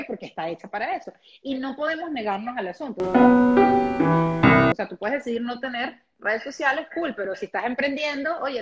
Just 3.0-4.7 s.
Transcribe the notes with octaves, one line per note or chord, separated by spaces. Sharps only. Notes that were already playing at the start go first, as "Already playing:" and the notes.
Already playing: F#3
B3
G4
E3
C2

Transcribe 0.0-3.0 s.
Porque está hecha para eso. Y no podemos negarnos al asunto.